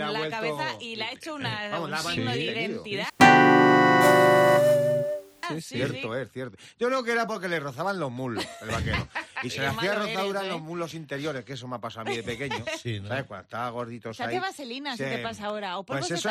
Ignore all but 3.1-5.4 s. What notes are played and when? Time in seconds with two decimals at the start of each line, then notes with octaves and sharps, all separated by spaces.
3.21 B2 D3 F3 D4 F#4 G4 B5
4.02 D5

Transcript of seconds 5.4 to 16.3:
Sí, sí, sí, cierto, sí. es cierto. Yo creo que era porque le rozaban los mulos, el vaquero. Y se le hacía malo rozadura eres, en ¿eh? los mulos interiores, que eso me ha pasado a mí de pequeño. Sí, ¿no? ¿Sabes? Cuando estaba gordito Se hace vaselina, si te pasa ahora, o polvos Pues de eso